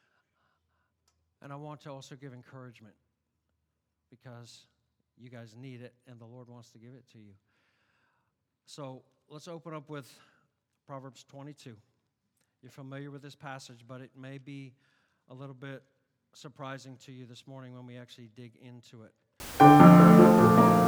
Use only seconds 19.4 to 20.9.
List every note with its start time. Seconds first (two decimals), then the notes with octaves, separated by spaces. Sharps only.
19.60 D3 G5
19.80 F2
20.00 A3
20.19 F3
20.38 A#2
20.58 A#3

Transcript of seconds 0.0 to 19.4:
And I want to also give encouragement because you guys need it and the Lord wants to give it to you. So let's open up with Proverbs 22. You're familiar with this passage, but it may be a little bit surprising to you this morning when we actually dig into it.